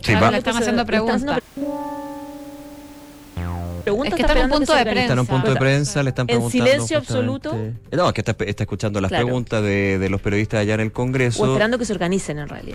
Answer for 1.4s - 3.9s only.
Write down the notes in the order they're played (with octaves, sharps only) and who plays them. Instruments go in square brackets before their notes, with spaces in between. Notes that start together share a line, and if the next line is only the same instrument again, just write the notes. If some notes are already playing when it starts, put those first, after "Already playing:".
[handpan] C#4 D4
[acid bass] F2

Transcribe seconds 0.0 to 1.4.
Sí, le están haciendo preguntas.